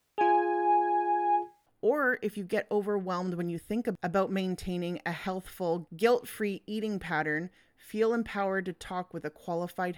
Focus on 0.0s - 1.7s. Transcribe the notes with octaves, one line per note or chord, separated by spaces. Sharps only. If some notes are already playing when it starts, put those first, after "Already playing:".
F4 G#4 G#5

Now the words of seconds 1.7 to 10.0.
or if you get overwhelmed when you think about maintaining a healthful, guilt free eating pattern, feel empowered to talk with a qualified